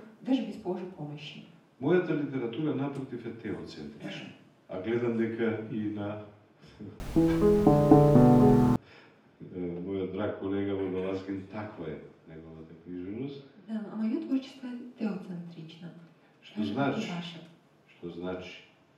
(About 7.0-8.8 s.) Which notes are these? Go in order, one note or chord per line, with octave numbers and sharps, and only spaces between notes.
E3
G#3
D3
D3
B2
G#3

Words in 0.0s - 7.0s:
даже без Божьей помощи. Моята литература напротив е теоцентрична. А гледам дека и на